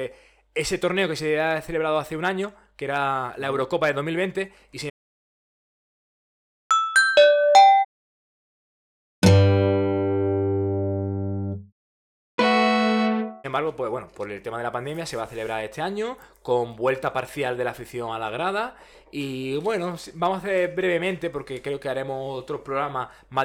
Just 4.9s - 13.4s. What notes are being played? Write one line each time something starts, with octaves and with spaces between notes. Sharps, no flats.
E6
G6
D5
G5
G2 G3
A3 F#4 B4 E5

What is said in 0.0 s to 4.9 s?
eh, ese torneo que se ha celebrado hace un año, que era la Eurocopa de 2020, y sin